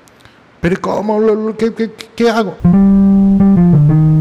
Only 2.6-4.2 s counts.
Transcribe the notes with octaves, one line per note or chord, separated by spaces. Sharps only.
F3
G3
G3
F3
D3
D#3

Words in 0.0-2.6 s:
Pero ¿cómo? ¿Qué, qué, qué hago?